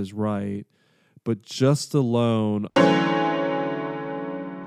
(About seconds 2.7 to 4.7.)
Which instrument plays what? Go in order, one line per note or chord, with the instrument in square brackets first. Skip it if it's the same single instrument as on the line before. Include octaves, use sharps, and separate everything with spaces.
[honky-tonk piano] D3 E3 F#3 A3 C#4 C5